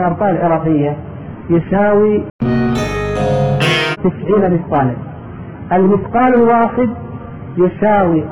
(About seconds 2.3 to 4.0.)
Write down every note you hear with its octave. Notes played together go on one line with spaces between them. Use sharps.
D1 C3 A#3 F#4 D#5
G1 G#4 A4 D#5
G#2 C#3
D#3 F4 B4 E5 F#5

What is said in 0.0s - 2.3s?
الأرطال العراقية يساوي